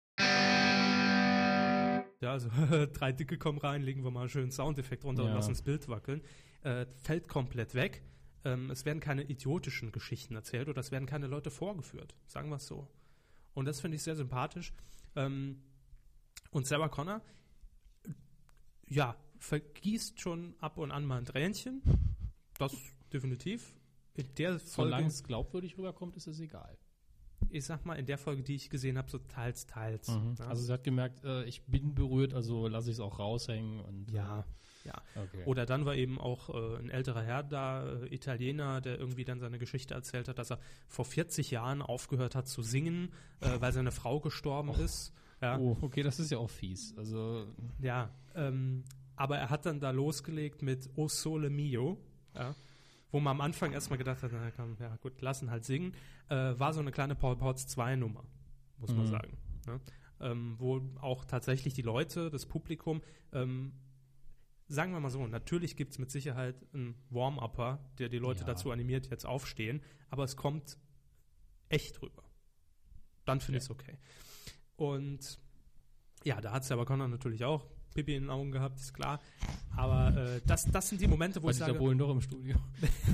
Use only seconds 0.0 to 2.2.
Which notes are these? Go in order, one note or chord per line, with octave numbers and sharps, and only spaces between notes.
G3 B3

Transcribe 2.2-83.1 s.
Ja, also drei Dicke kommen rein, legen wir mal einen schönen Soundeffekt runter und Ja. lassen das Bild wackeln. Äh, fällt komplett weg. Ähm, es werden keine idiotischen Geschichten erzählt oder es werden keine Leute vorgeführt. Sagen wir es so. Und das finde ich sehr sympathisch. Ähm, und Sarah Connor, ja, vergießt schon ab und an mal ein Tränchen. Das definitiv. In der Folge, Solange es glaubwürdig rüberkommt, ist es egal. Ich sag mal, in der Folge, die ich gesehen habe, so teils, teils. Ja. Also sie hat gemerkt, äh, ich bin berührt, also lasse ich es auch raushängen und ja, ja. Okay. Oder dann war eben auch äh, ein älterer Herr da, äh, Italiener, der irgendwie dann seine Geschichte erzählt hat, dass er vor 40 Jahren aufgehört hat zu singen, äh, weil seine Frau gestorben ist. Ja, Oh, okay, das ist ja auch fies. Also ja ähm, aber er hat dann da losgelegt mit O Sole Mio, ja, wo man am Anfang erstmal gedacht hat, na komm, ja gut, lassen halt singen, äh, war so eine kleine Paul Potts 2 Nummer, muss man sagen. Ne? Ähm, wo auch tatsächlich die Leute, das Publikum, ähm, sagen wir mal so, natürlich gibt's mit Sicherheit einen Warm-Upper, der die Leute Ja. dazu animiert, jetzt aufstehen, aber es kommt echt rüber. Dann finde Ja. ich's okay. Und ja, da hat Sarah Connor natürlich auch Pipi in den Augen gehabt, ist klar. Aber äh, das, das sind die Momente, wo war ich sage, Bohlen doch im Studio.